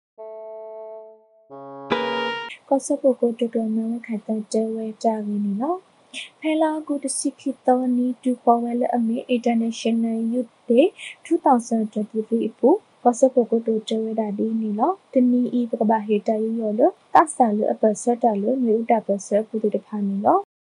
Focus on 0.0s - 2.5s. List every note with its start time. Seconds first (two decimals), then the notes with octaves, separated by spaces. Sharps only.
0.19 A3
1.50 C#3
1.92 A#3 G#4 A#4 B4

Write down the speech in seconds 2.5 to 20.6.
ကောစပုကိုတကမဝခတတဲဝဲတာဝင်းနီနော် ဖဲလာကူတစီခီတောနီတူပေါ်ဝဲလအမေ International Youth Day 2023ပူ ကောစပုကိုတိုတဲဝဲတာဒီနီနော်တနီဤပကဘာဟေတာယူရောလတဆာလအပစတလမြေဥတပစပူတတဖာနီနော်